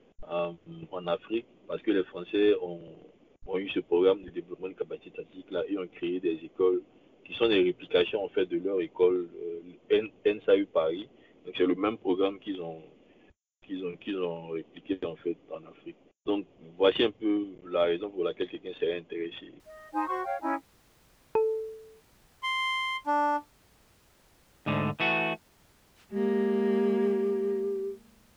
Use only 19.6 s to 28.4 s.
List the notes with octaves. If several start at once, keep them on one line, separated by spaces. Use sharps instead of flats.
D#5
D#4 C5 G#5
F#4 C5 C#6
C#5 F5 G5
C#4 D#4 E4 G#5
A4
C6
D4
D2 G#2 D3
E3 A3 F#4
G#3 A#3 G4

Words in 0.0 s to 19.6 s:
euh, en Afrique, parce que les Français ont, eu ce programme de développement de capacité statistique là et ont créé des écoles qui sont des réplications en fait de leur école euh, NSAU Paris. Donc c'est le même programme qu'ils ont ont ont répliqué en fait en Afrique. Donc voici un peu la raison pour laquelle quelqu'un serait intéressé.